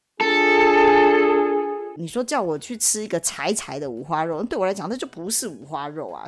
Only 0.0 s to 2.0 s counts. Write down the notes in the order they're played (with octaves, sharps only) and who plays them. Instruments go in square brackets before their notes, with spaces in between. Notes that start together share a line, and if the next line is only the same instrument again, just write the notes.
[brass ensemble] D4 F4 G#4 [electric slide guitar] A4